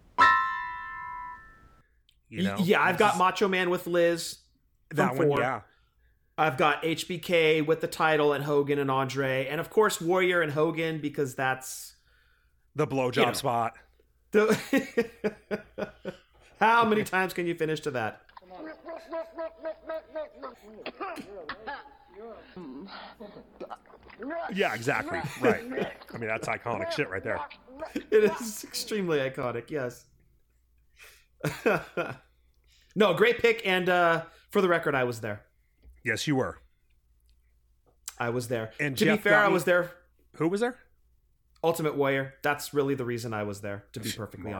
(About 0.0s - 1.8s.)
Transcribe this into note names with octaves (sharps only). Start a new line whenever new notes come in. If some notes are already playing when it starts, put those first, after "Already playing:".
B5 C6 E6 A6 A#6